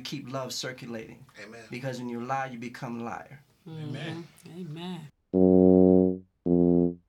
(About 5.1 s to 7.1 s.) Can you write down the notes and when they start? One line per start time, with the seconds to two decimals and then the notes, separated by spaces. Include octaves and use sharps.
5.34 F#2
6.46 F2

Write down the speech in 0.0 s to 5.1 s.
keep love circulating. Amen. Because when you lie, you become a liar. Amen. Amen.